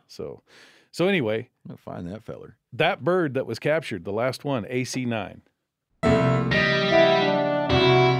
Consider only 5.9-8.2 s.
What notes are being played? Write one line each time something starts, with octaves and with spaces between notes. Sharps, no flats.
C2 F3 A3 A#3 E4 E5
C#3 G3 D#5 A#6
E4 E5 F#5
D4
C2 E4 F#4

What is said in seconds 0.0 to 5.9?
So, so anyway, I'm find that feller. that bird that was captured, the last one, AC nine.